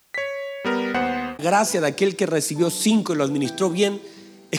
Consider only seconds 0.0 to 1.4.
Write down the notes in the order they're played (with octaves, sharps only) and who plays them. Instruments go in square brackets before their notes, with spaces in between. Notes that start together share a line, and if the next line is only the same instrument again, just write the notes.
[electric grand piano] C#5 B6
G3 B3 A#4
D#2 B3 C5 F#5